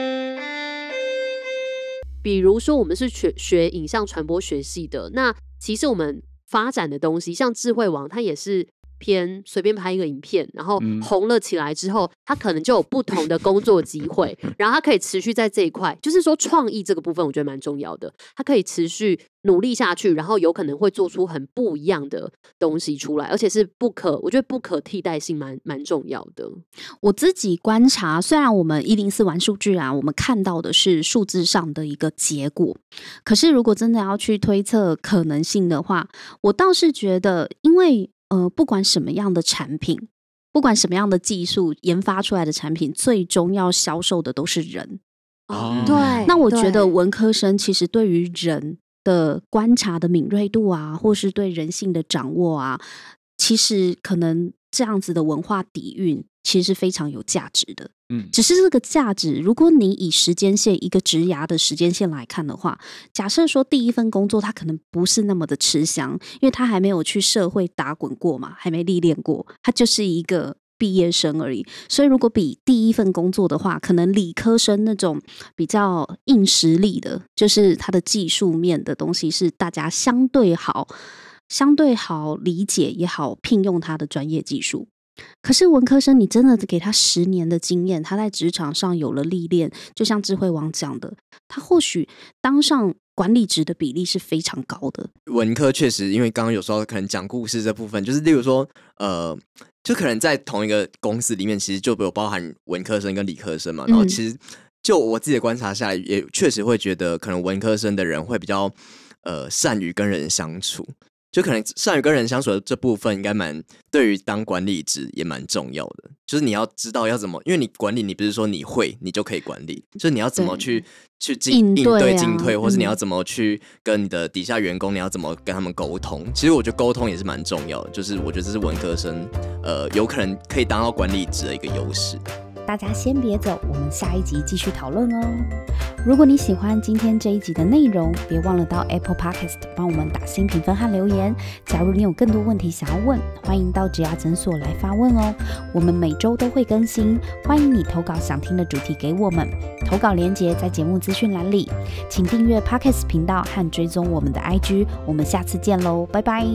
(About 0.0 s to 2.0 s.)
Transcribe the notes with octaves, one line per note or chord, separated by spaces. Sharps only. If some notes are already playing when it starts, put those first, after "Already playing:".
Already playing: C4
D4
C5
C5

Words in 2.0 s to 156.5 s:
比如说我们是学学影像传播学系的，那其实我们发展的东西，像智慧网，它也是偏随便拍一个影片，然后嗯红了起来之后，他可能就有不同的工作机会， 然后他可以持续在这一块，就是说创意这个部分，我觉得蛮重要的，他可以持续努力下去，然后有可能会做出很不一样的东西出来，而且是不可，我觉得不可替代性蛮蛮重要的。我自己观察，虽然我们一零四玩数据啊，我们看到的是数字上的一个结果，可是如果真的要去推测可能性的话，我倒是觉得，因为呃，不管什么样的产品，不管什么样的技术研发出来的产品，最终要销售的都是人。哦对，那我觉得文科生其实对于人的观察的敏锐度啊，或是对人性的掌握啊，其实可能这样子的文化底蕴其实是非常有价值的。嗯，只是这个价值，如果你以时间线一个职涯的时间线来看的话，假设说第一份工作他可能不是那么的吃香，因为他还没有去社会打滚过嘛，还没历练过，他就是一个毕业生而已。所以如果比第一份工作的话，可能理科生那种比较硬实力的，就是他的技术面的东西是大家相对好、相对好理解也好聘用他的专业技术。可是文科生，你真的给他十年的经验，他在职场上有了历练，就像智慧王讲的，他或许当上管理职的比例是非常高的。文科确实，因为刚刚有时候可能讲故事这部分，就是例如说，呃，就可能在同一个公司里面，其实就有包含文科生跟理科生嘛。然后嗯其实就我自己的观察下来，也确实会觉得，可能文科生的人会比较呃善于跟人相处。就可能善于跟人相处的这部分，应该蛮对于当管理职也蛮重要的。就是你要知道要怎么，因为你管理，你不是说你会你就可以管理，就是你要怎么去去进应对进退，或是你嗯要怎么去跟你的底下员工，你要怎么跟他们沟通。其实我觉得沟通也是蛮重要的，就是我觉得这是文科生呃有可能可以当到管理职的一个优势。大家先别走，我们下一集继续讨论哦。如果你喜欢今天这一集的内容，别忘了到 Apple Podcast 帮我们打新评分和留言。假如你有更多问题想要问，欢迎到植牙诊所来发问哦。我们每周都会更新，欢迎你投稿想听的主题给我们。投稿链接在节目资讯栏里，请订阅 Podcast 频道和追踪我们的 IG。我们下次见喽，拜拜。